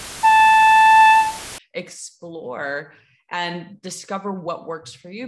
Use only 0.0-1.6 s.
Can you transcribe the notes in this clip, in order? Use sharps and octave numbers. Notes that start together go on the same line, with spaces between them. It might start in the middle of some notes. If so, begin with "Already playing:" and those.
A5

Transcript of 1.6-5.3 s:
explore and discover what works for you.